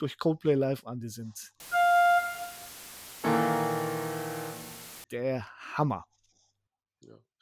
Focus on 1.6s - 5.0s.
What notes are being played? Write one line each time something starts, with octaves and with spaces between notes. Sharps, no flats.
F5
A#2 D#3 E3 A#3 A4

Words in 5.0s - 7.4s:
der Hammer. Ja.